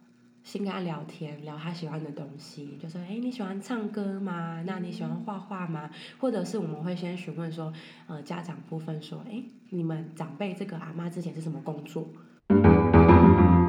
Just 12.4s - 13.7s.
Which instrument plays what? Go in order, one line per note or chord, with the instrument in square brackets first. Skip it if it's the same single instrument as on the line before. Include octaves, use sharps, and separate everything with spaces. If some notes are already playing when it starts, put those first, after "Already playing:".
[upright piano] G2
E2
E2
F2
G2
F2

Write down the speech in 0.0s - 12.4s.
先跟他聊天，聊他喜欢的东西，就说：“哎，你喜欢唱歌吗？那你喜欢画画吗？或者是我们会先询问说，呃，家长部分说：，哎，你们长辈这个阿妈之前是什么工作？